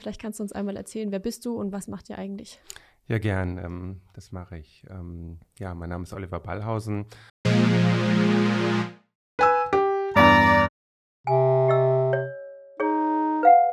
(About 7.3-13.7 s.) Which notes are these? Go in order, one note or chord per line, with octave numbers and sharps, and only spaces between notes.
A#2 F3 G#3
B4 G#5 E6
G4
E2 G2 D5 A#5
C3 G#5
G4 D#5 E6
C#5
D#4 G#4 C#5
B4 F5 F#5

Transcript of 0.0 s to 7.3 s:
Vielleicht kannst du uns einmal erzählen, wer bist du und was macht ihr eigentlich? Ja, gern. Ähm, das mache ich. Ähm, ja, mein Name ist Oliver Ballhausen